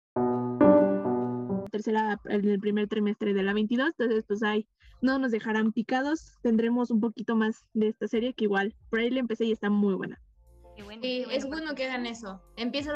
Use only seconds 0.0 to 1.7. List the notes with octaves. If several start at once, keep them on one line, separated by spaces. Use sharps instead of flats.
B2
G3 D4
B2
G3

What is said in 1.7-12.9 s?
tercera en el primer trimestre de la 22, entonces pues ahí no nos dejarán picados, tendremos un poquito más de esta serie que igual, por ahí la empecé y está muy buena. Qué bueno, Sí, qué es bueno, bueno que hagan eso. Empieza